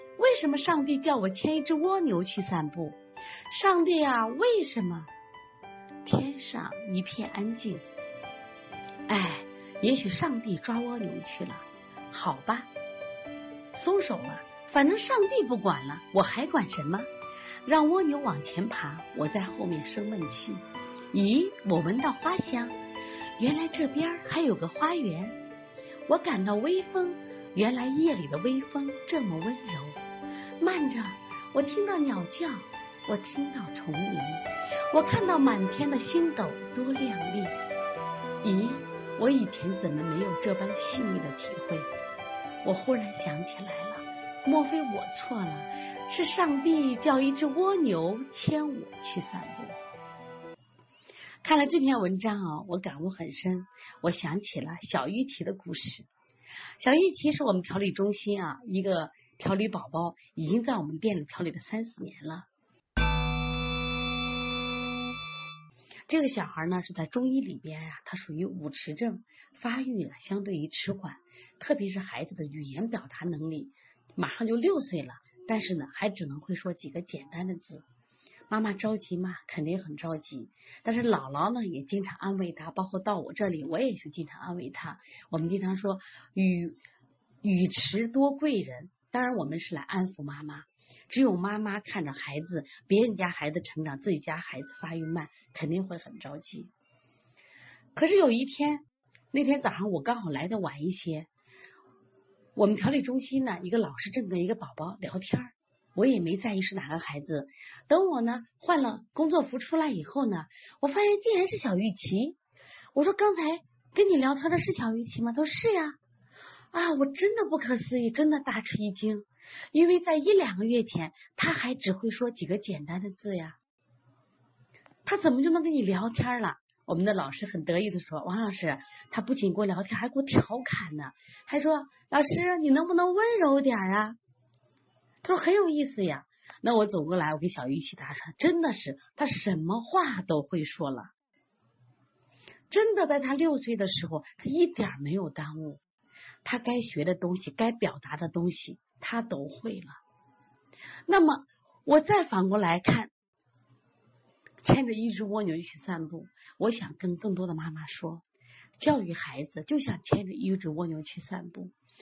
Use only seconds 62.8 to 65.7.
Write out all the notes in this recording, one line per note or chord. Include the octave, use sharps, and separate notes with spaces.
A1 D#3 B3 A5 D6 E6